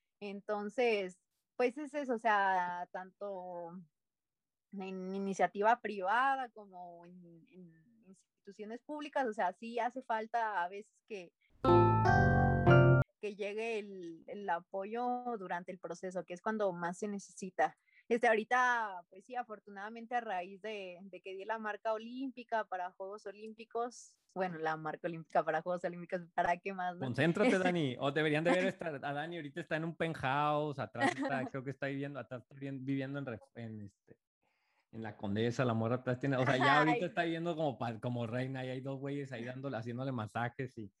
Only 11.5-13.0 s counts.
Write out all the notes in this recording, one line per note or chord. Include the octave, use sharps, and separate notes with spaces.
A1 F3 C4 A5 E6
F#1 F#4 G4 F5 G6
C3 F3 D5 F6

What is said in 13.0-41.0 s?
que llegue el, el, apoyo durante el proceso, que es cuando más se necesita. Este, ahorita, pues sí, afortunadamente a raíz de, de, que di la marca olímpica para Juegos Olímpicos, bueno, la marca olímpica para Juegos Olímpicos, ¿para qué más? Concéntrate, Dani, o deberían de ver estar, a Dani ahorita está en un penthouse, atrás está, creo que está viviendo, atrás viviendo en, en este, en la condesa, la morra atrás tiene, o sea, ya ahorita está viendo como, como reina y hay dos güeyes ahí dándole, haciéndole masajes y...